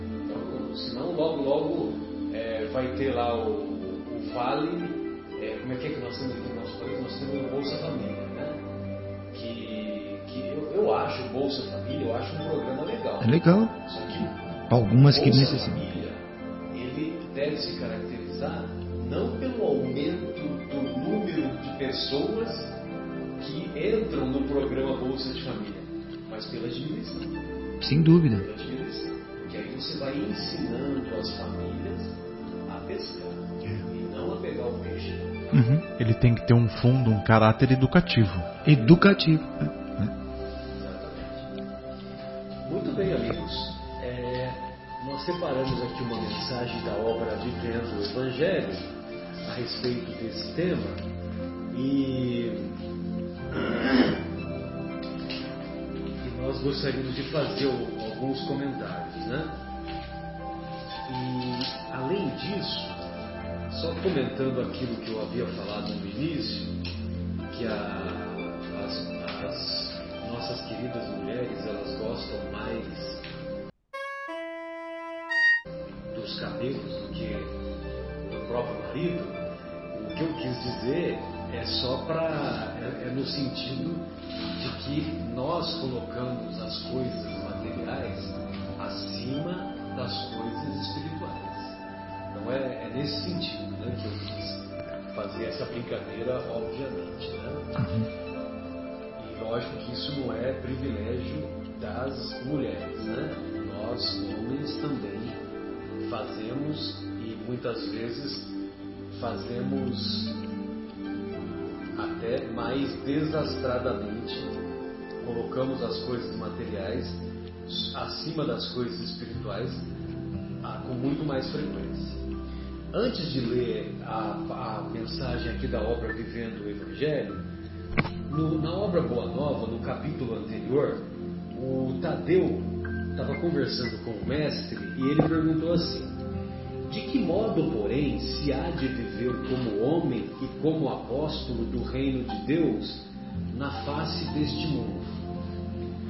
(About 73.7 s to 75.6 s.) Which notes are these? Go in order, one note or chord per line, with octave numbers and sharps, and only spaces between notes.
C#5
E4
A#5